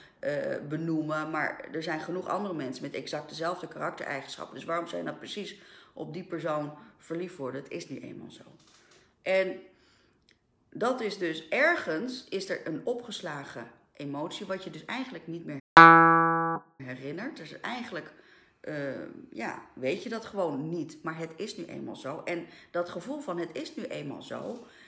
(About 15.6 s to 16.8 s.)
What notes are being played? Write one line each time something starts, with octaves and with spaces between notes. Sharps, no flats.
E3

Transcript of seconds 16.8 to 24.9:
herinnert. Dus eigenlijk uh, ja, weet je dat gewoon niet, maar het is nu eenmaal zo. En dat gevoel van het is nu eenmaal zo,